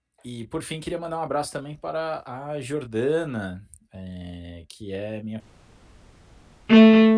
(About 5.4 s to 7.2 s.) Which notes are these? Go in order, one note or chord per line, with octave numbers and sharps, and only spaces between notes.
A3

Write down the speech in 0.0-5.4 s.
e por fim, queria mandar um abraço também para a Jordana, é, que é minha